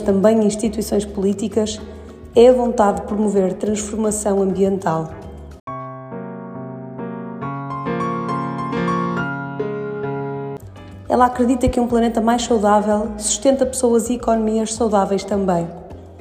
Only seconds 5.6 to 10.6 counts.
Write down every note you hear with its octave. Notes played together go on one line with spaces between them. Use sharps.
C3 C#6
F#3 A#3
C3
F#3 A#3
C#3 C#6
C6
F3 A#3
C#6
C#3 C6
C6
F3 A#3
C#6
C#3 F6
G#3
C#3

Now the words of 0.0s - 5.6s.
também instituições políticas, é a vontade de promover transformação ambiental.